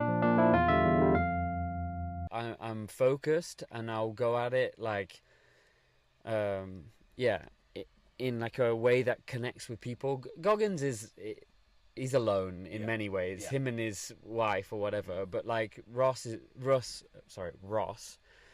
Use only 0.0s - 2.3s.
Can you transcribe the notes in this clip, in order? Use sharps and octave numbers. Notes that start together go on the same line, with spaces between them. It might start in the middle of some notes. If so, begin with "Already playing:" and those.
Already playing: A#2 D4
F3
A#2 D4
F3 E4
E2 F4
D3 G3 E5
E2
D3 G3
F2 F5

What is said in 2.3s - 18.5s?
I, I'm focused, and I'll go at it like, um, yeah, in like a way that connects with people. Goggins is he's alone in Yeah. many ways, him and his wife or whatever. But like Ross is Russ, sorry Ross,